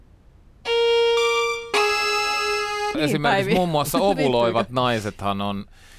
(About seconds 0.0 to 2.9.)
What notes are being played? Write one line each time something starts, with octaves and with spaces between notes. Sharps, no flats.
A#4
D6
G#4 E6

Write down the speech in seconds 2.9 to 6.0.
Niin, esimerkiksi Päivi. muun muassa ovuloivat naisethan on,